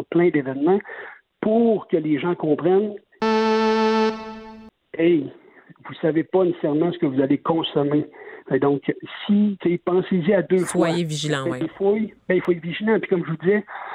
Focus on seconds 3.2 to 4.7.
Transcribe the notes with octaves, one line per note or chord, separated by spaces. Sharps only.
A3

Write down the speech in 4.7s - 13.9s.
hey, vous savez pas nécessairement ce que vous allez consommer. donc, si, pensez-y à deux fois. Soyez vigilant, oui. Ben, il faut être vigilant. Puis comme je vous disais,